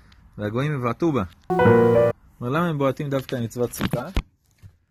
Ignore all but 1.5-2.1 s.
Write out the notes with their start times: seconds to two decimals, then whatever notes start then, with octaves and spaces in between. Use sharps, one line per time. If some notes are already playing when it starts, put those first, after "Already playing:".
Already playing: F3 F#4
1.59 B4
1.65 A#2 A#4
1.95 D5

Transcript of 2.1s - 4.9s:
אומר, למה הם בועטים דווקא במצוות סוכה?